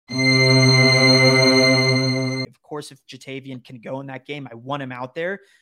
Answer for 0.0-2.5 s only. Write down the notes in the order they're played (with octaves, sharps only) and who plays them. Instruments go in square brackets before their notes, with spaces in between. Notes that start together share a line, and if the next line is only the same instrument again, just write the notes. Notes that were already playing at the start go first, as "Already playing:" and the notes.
[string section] C3 C7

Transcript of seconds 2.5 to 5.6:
Of course, if Ja'Tavion can go in that game, I want him out there